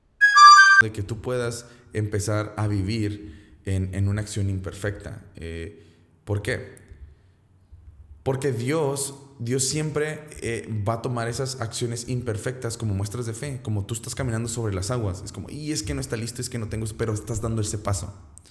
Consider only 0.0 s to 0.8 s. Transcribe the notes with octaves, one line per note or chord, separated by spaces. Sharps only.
G#6
D6
G6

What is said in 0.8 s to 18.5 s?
De que tú puedas empezar a vivir en, una acción imperfecta. Eh, ¿Por qué? Porque Dios, Dios siempre va a tomar esas acciones imperfectas como muestras de fe, como tú estás caminando sobre las aguas. Es como, y es que no está listo, es que no tengo, pero estás dando ese paso.